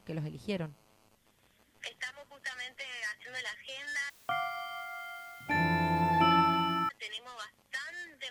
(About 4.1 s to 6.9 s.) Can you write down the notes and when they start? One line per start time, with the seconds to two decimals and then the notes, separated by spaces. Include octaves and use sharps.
4.29 F5 F#5 D6 F6 C7
5.49 F2 E3 D4 A5 A6 D7
6.21 F3 C#4 E4 E6 D7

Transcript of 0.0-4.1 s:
que los eligieron. Estamos justamente haciendo la agenda,